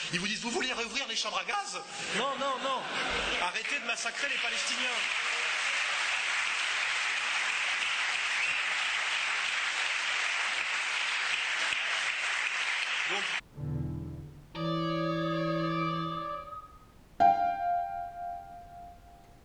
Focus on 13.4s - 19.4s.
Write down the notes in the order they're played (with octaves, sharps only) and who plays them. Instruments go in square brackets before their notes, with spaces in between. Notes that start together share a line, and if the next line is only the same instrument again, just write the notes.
[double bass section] B1 E2 A#2 D3
[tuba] E3 [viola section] C#5 [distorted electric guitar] D5 [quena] D#6
[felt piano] F5 G5